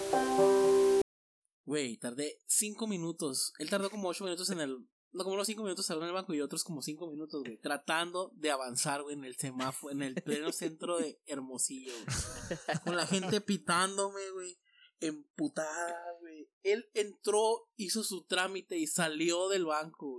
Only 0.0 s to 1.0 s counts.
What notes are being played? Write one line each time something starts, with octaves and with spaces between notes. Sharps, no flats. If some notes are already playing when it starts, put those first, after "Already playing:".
Already playing: G3 E4
C4 G5
G3
G3